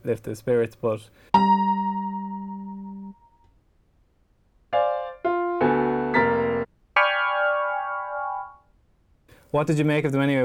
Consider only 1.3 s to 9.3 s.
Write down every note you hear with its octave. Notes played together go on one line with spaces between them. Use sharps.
G3 A#5
C5 D5 F5 G#5
F4
D2 B3 F#4 A4 G#5
F1 A#3 A#4 A#5 A6 B6
D5 G5 G#5 B5 C#6 F6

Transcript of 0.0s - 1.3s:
lift the spirits. But